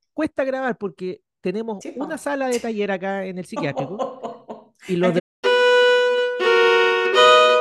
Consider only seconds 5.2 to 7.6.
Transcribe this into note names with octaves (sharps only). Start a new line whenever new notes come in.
B4
F#4 A#4
B4 D#5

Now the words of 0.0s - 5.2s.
cuesta grabar, porque tenemos una sala de taller acá en el psiquiátrico y los de